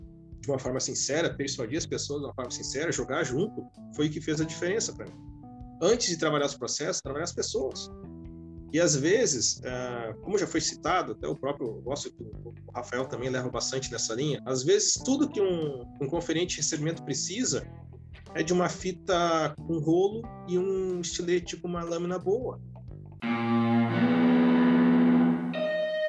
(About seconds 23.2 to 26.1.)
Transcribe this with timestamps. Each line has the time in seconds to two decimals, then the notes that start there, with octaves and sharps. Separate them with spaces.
23.23 A#2
23.90 F2 B3
25.55 D#5